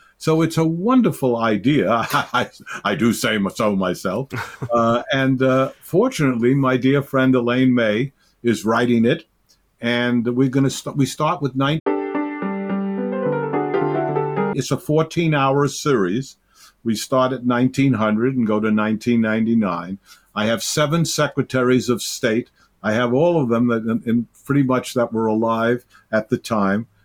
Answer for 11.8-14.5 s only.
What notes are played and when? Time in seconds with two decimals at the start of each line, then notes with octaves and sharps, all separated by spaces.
11.86 D4 G4 A4
12.15 D4
12.42 G3
12.70 G3
12.98 B3
13.12 C5
13.22 D3 B4
13.32 A#4
13.43 A4
13.53 D4 F#4 G#4
13.74 F4 G4
13.81 D3
13.94 E4 F#4
14.08 D3
14.16 G4 A4
14.36 G3 G#4 A#4